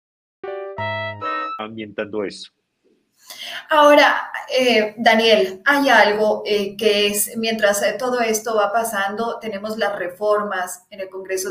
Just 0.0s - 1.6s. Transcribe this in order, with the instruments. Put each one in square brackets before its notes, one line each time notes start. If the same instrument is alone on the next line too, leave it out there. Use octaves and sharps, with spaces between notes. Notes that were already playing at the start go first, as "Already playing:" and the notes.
[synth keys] F#4 [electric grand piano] G4 D5
[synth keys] G#2 [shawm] E5 [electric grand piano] A#5
[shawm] D#4 [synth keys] B4 C#5 D#5 [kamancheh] E6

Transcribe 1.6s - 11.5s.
ambientando eso. Ahora, eh, Daniel, hay algo eh, que es, mientras eh, todo esto va pasando, tenemos las reformas en el Congreso.